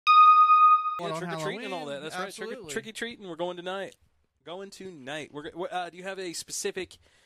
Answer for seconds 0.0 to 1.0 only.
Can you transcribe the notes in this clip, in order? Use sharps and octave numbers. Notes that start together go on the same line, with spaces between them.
D#6